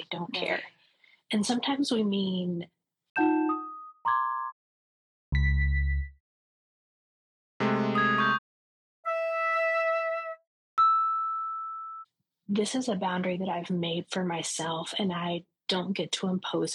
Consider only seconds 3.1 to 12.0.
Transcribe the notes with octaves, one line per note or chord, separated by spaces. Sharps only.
D#4 F4 F#5 A5 G6 E7
D#6
A#5 C6 D6 G#6
C#2 B6
C3 G#3 A3
D#6 G#6
C#6 G6
E5
E6